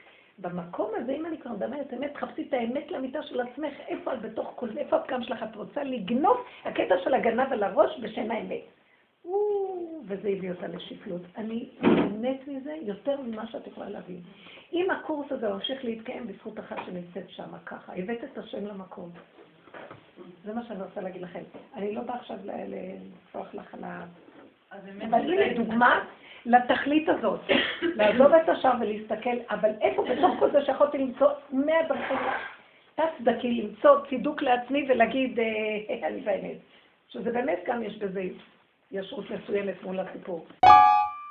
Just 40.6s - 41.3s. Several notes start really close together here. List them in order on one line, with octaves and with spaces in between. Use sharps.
F#5 G#5 D6